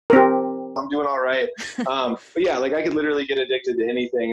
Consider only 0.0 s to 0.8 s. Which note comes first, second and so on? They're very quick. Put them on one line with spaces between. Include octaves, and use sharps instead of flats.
A#4 C4 G4